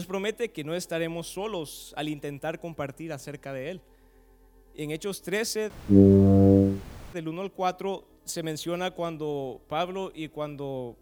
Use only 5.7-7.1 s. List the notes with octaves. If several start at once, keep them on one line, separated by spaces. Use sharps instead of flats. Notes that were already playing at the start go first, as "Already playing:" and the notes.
G2